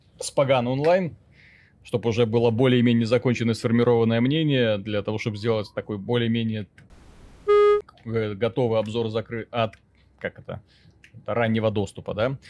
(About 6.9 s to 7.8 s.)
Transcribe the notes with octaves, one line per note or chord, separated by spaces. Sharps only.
G#4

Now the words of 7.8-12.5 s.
э, готовый обзор закры... от... как это? раннего доступа, да?